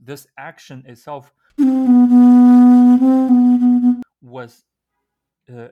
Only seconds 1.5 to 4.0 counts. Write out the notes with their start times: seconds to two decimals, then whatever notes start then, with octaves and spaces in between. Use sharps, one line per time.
1.59 D4
1.63 C4
1.87 B3
2.09 B3
2.99 C4
3.29 B3
3.59 B3
3.81 B3